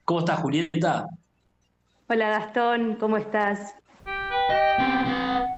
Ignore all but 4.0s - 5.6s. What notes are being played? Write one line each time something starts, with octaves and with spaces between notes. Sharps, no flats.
G4
B4 G5
G4 D#5
B3 C4
C4 B4
F#5